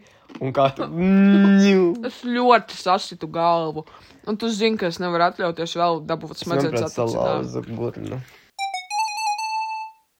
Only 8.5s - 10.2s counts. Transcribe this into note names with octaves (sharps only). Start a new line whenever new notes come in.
G5
F#5
G#5
A5
G#5
A5
G#5
A5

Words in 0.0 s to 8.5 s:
un kā tu. es ļoti sasitu galvu, un tu zini, ka es nevaru atļauties vēl dabūt smadzenes attīstīt.